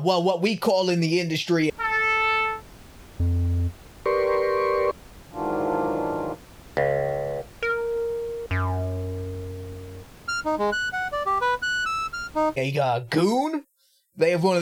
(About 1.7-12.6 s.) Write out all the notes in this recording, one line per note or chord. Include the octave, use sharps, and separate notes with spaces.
A4
F2
G4 A#4 B4 D5 C6 C#6
G#2 D#3 E3 F#3 D4 F4
C#2
A#4
F#2
F6
D#4
G#3
F#6
F#5
D5
G4
B4
F#6
E6
F6
D#4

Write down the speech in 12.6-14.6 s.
a uh, goon. They have one of